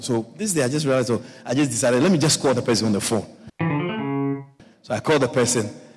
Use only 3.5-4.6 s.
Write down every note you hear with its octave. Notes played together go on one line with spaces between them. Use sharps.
E3
D3
F3
A3
C#3